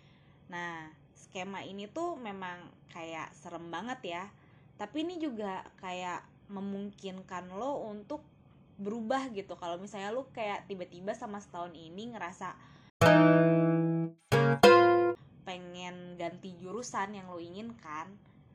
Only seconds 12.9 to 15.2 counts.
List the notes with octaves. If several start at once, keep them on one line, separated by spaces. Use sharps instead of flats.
E3 D#4
C#3 A#3
F4 B4 C5